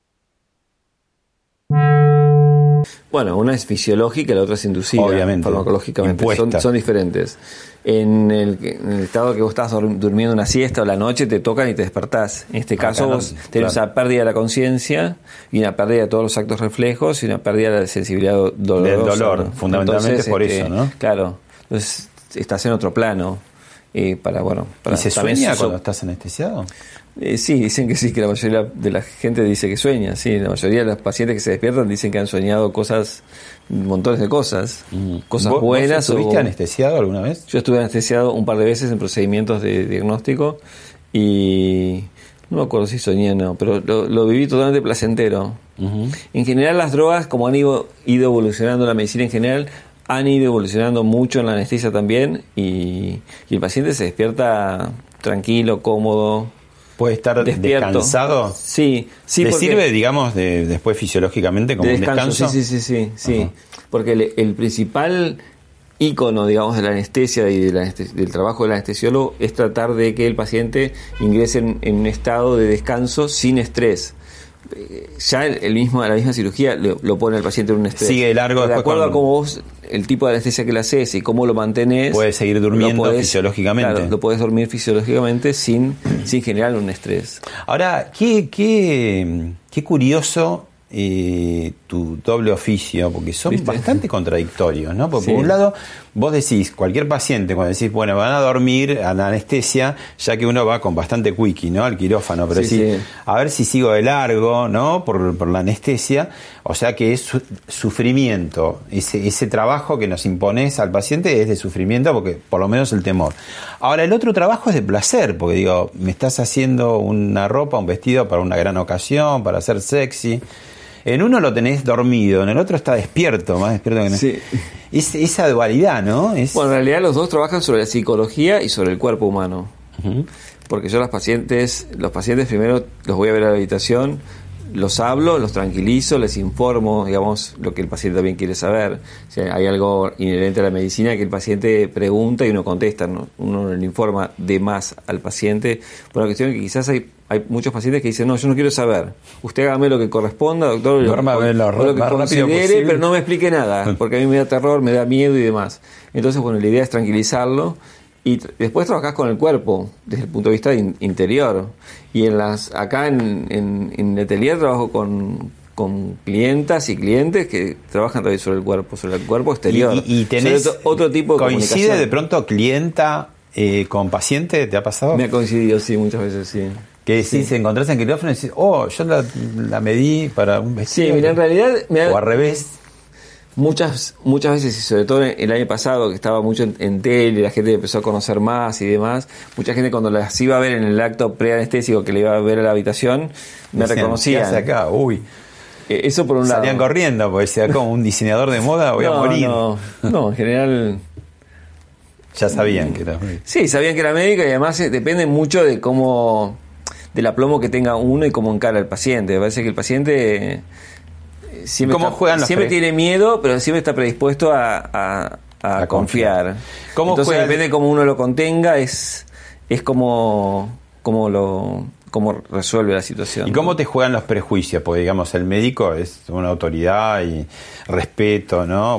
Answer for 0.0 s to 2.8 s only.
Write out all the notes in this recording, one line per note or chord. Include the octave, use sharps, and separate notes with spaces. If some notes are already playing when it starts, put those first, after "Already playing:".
D3